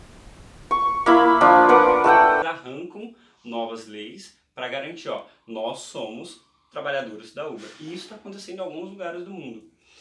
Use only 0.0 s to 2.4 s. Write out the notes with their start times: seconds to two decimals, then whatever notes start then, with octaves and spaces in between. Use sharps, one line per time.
0.71 C#6
1.06 A#3 E4 B5
1.41 F3 D4 F4 D6
1.69 A#4 B4 F#5 D6
2.04 A3 A4 F#5 G5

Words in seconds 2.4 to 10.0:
arrancam novas leis para garantir, ó, nós somos trabalhadores da Uber. E isso está acontecendo em alguns lugares do mundo.